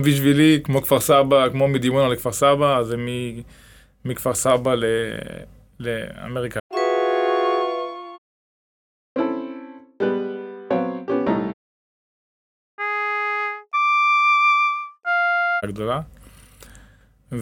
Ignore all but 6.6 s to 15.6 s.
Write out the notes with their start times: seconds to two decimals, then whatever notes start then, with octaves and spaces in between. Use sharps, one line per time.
6.73 F4 F#4 G#4 B4 E5 C#6
9.16 C4 C#4 E4 A4
10.00 G3 G#3 B3 B4
10.70 F#3 B3 C4 C#5 F5
11.08 B3 C#4 G4
11.26 C2 A3 D#4 C#5 D#5 A#5
12.79 G#4
13.74 D6
15.07 F5